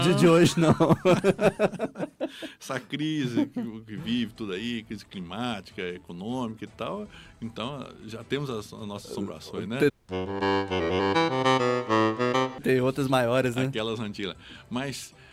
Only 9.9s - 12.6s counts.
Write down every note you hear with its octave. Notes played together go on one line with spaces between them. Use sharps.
F#2
G2
G2
F#2
E2
F#2
G2
E3
C3
C3
B2
A2
B2
C3